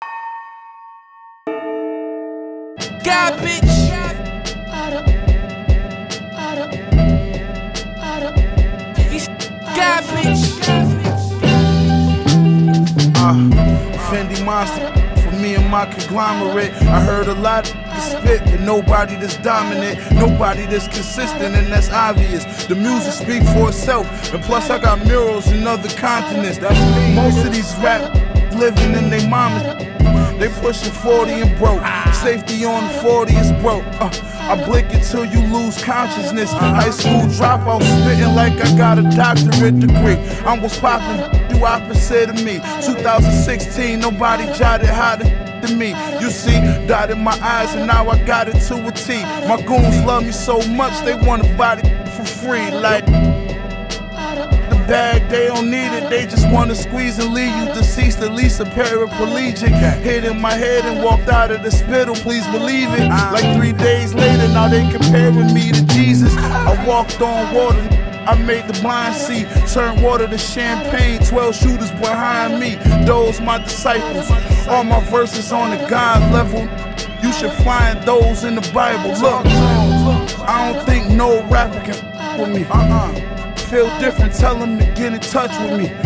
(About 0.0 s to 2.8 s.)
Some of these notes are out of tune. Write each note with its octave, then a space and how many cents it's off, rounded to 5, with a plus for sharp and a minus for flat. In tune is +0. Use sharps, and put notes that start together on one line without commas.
A#5 -35 C#6 +0
D#4 +0 A4 +0 E5 +0